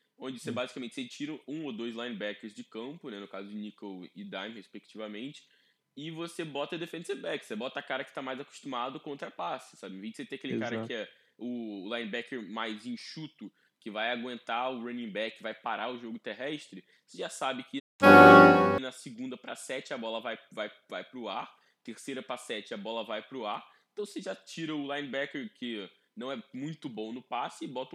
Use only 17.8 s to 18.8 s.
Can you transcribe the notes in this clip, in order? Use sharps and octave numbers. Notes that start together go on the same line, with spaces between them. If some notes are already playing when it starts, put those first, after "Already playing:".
G2 F3 G3 B3 C#4 F#4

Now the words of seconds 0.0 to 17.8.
Onde você uhum. basicamente você tira um ou dois linebackers de campo, né? No caso de nickel e dime, respectivamente e você bota defensive back, você bota a cara que está mais acostumado contra passe, sabe? Em vez de você ter aquele Exato. cara que é o linebacker mais enxuto, que vai aguentar o running back, vai parar o jogo terrestre, você já sabe que